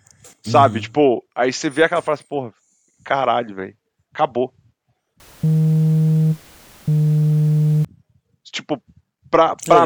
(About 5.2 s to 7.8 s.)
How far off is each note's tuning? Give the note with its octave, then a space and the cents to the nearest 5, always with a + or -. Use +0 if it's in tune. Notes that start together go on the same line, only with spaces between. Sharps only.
D#3 +20
D#3 -40